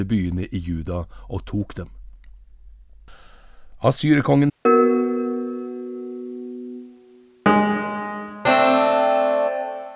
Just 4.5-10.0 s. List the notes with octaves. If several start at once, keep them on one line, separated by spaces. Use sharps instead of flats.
B3 F#4 A#4
G#3
A3 C4 D4